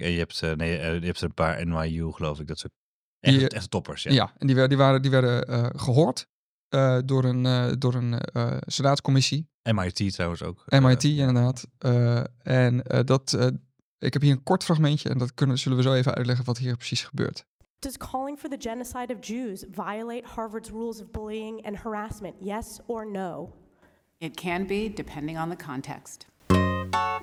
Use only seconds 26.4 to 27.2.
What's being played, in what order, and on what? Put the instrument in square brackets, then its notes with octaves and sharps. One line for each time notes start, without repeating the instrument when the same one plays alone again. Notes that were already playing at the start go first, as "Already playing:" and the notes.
[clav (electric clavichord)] F#2 [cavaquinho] C5 D#5
[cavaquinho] A4 C#5 F#5